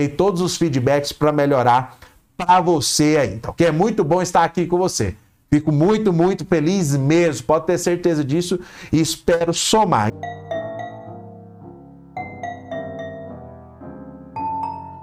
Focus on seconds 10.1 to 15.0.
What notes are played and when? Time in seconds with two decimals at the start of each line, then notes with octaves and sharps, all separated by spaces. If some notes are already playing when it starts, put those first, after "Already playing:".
Already playing: G1 G2 D#3
10.23 F5
10.51 A#1 A2 E3 A3 C#4 E5
10.79 F5
11.06 G#2 F3 A#3
11.61 C#2 C#3 F3
12.16 G1 F2 C3 E3 G#3 F#5
12.43 F5
12.71 G1 F#2 D#3 G3 C4 E5
12.99 E5
13.26 E2 B2 G3 B3
13.81 D2 C#3 F3 G#3 C4
14.36 F#1 F#2 C#3 F3 A5
14.63 A#5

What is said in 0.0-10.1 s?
aí todos os feedbacks para melhorar para você aí, tá ok? É muito bom estar aqui com você. Fico muito, muito feliz mesmo, pode ter certeza disso e espero somar.